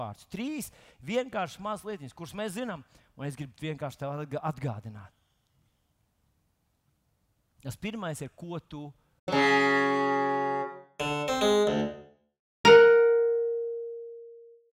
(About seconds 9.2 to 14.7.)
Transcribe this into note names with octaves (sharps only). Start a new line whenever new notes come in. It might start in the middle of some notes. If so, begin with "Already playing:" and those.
C#3 F#3
D3
C4
G#3
D2
A#4 F#5